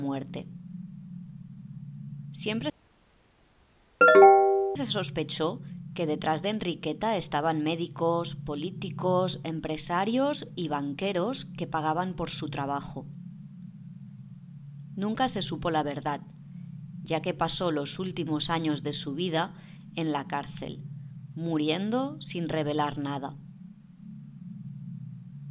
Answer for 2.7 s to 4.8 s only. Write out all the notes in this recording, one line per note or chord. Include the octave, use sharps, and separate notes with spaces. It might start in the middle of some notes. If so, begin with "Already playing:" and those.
B4
D#5
G4
G5